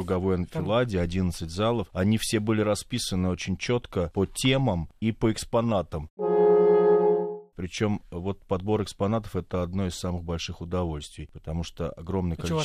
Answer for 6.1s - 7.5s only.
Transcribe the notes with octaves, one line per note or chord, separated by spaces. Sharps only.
F3 F#3 G#4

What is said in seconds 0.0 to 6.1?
круговой анфиладе, 11 залов, они все были расписаны очень четко по темам и по экспонатам.